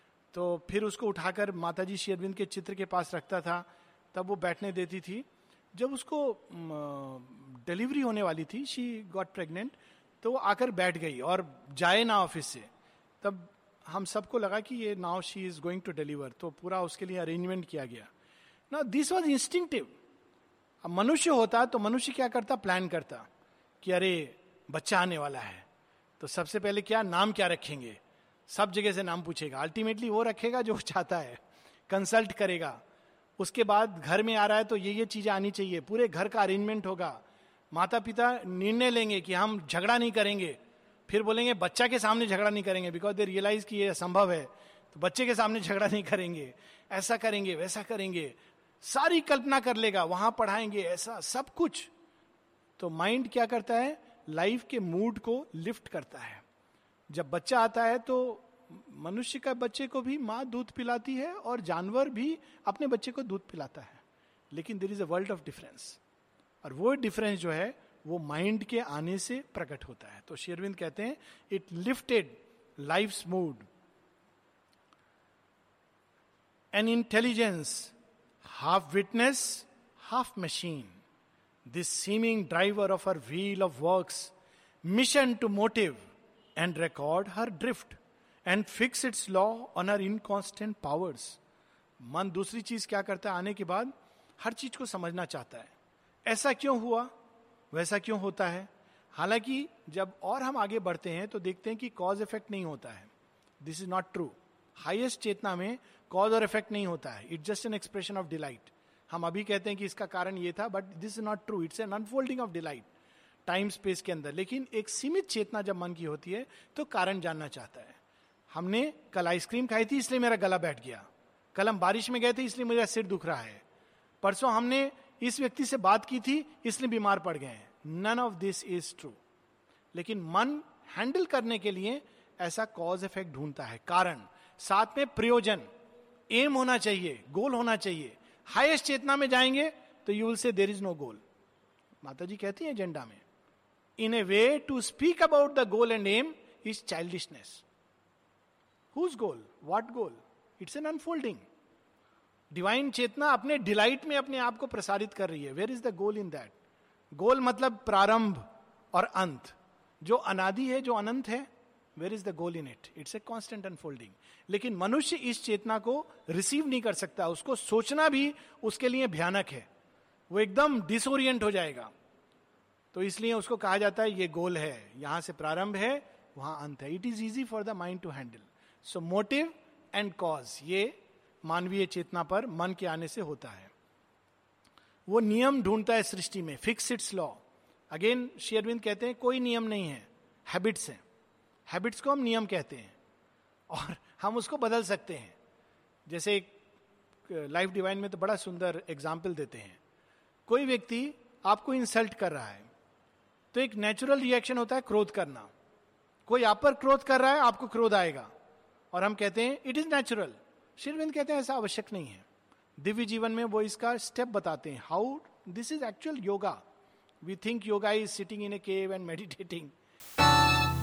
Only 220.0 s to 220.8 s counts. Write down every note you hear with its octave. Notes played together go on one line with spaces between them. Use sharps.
E2 C3 C#4 D4 F#4 A5 E6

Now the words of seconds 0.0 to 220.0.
तो फिर उसको उठाकर माता जी शेरविंद के चित्र के पास रखता था। तब वो बैठने देती थी। जब उसको डिलीवरी होने वाली थी शी गॉट प्रेग्नेंट तो वो आकर बैठ गई और जाए ना ऑफ़िस से। तब हम सबको लगा कि ये now she is going to deliver तो पूरा उसके लिए अरेंजमेंट किया गया। ना दिस वॉज़ इंस्टिंक्टिव अब मनुष्य होता तो मनुष्य क्या करता? प्लान करता कि अरे, बच्चा आने वाला है। तो सबसे पहले क्या? नाम क्या रखेंगे? सब जगह से नाम पूछेगा। अल्टीमेटली वो रखेगा जो चाहता है। कंसल्ट करेगा। उसके बाद घर में आ रहा है तो ये ये चीज़ें आनी चाहिए। पूरे घर का अरेंजमेंट होगा। माता पिता निर्णय लेंगे कि हम झगड़ा नहीं करेंगे। फिर बोलेंगे, बच्चा के सामने झगड़ा नहीं करेंगे बिकॉज़ दे रियलाइज़ कि ये असंभव है। तो बच्चे के सामने झगड़ा नहीं करेंगे। ऐसा करेंगे, वैसा करेंगे। सारी कल्पना कर लेगा। वहाँ पढ़ाएँगे, ऐसा सब कुछ। तो माइंड क्या करता है? लाइफ के मूड को लिफ्ट करता है। जब बच्चा आता है तो मनुष्य का बच्चे को भी माँ दूध पिलाती है और जानवर भी अपने बच्चे को दूध पिलाता है। लेकिन there is a world of difference और वो डिफरेंस जो है, वो माइंड के आने से प्रकट होता है। तो शेरविंद कहते हैं it lifted life mood an intelligence half witness half machine this seeming driver of her wheel of works mission to motive and record her drift and fix its law on her inconstant powers मन दूसरी चीज़ क्या करता है? आने के बाद हर चीज़ को समझना चाहता है। ऐसा क्यों हुआ? वैसा क्यों होता है? हालाँकि जब और हम आगे बढ़ते हैं तो देखते हैं कि कॉज इफ़ेक्ट नहीं होता है। This is not true highest चेतना में कॉज और इफ़ेक्ट नहीं होता है। It's just an expression of delight हम अभी कहते हैं कि इसका कारण ये था but this is not true it's an unfolding of delight time space के अंदर। लेकिन एक सीमित चेतना जब मन की होती है तो कारण जानना चाहता है। हमने कल आइसक्रीम खाई थी, इसलिए मेरा गला बैठ गया। कल हम बारिश में गए थे, इसलिए मेरा सिर दुख रहा है। परसों हमने इस व्यक्ति से बात की थी, इसलिए बीमार पड़ गए हैं। None of this is true लेकिन मन हैंडल करने के लिए ऐसा कॉज इफ़ेक्ट ढूंढता है। कारण, साथ में प्रयोजन। एम होना चाहिए गोल होना चाहिए। हाईएस्ट चेतना में जाएँगे तो you will see there is no goal माता जी कहती है एजेंडा में। In a way to speak about the goal and aim is childishness whose goal what goal it's an unfolding divine चेतना अपने डिलाइट में अपने आप को प्रसारित कर रही है. Where is the goal in that goal मतलब प्रारंभ और अंत. जो अनादि है, जो अनंत है where is the goal in it it's a constant unfolding लेकिन मनुष्य इस चेतना को रिसीव नहीं कर सकता. उसको सोचना भी उसके लिए भयानक है. वो एकदम डिसोरियंट हो जाएगा. तो इसलिए उसको कहा जाता है, ये गोल है, यहाँ से प्रारंभ है, वहाँ अंत है। It is easy for the mind to handle so motive and cause ये मानवीय चेतना पर मन के आने से होता है। वो नियम ढूंढता है सृष्टि में फिक्स इट्स लॉ अगेन शेयरविंद कहते हैं, कोई नियम नहीं है हैबिट्स हैं। हैबिट्स को हम नियम कहते हैं, और हम उसको बदल सकते हैं। जैसे एक लाइफ डिवाइन में तो बड़ा सुंदर एग्ज़ाम्पल देते हैं। कोई व्यक्ति आपको इंसल्ट कर रहा है तो एक नेचुरल रिएक्शन होता है क्रोध करना। कोई आप पर क्रोध कर रहा है, आपको क्रोध आएगा। और हम कहते हैं इट इज़ नेचुरल शिरविंद कहते हैं, ऐसा आवश्यक नहीं है। दिव्य जीवन में वो इसका स्टेप बताते हैं। How this is actual yoga we think yoga is sitting in a cave and meditating